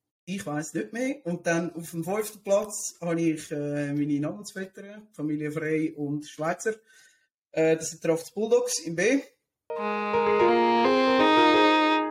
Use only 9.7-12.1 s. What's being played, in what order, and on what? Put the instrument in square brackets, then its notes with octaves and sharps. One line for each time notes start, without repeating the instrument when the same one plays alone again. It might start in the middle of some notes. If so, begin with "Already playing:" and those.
Already playing: [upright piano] A#4 D#5
[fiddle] G#3
[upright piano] A#4
G#4
F4 A#4
[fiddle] A#3
[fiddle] C4 [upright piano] G#4
[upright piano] A#4
[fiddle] D#4 [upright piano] G#4
[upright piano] F4 A#4
G#4 C5